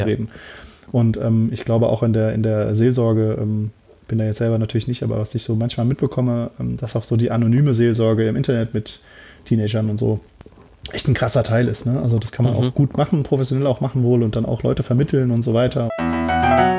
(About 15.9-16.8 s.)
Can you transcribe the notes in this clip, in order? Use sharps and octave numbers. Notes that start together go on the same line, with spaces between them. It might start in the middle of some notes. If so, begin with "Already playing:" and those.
Already playing: E5
E2
E2
E2 F#5
B2 G5
E5
F#3 F#5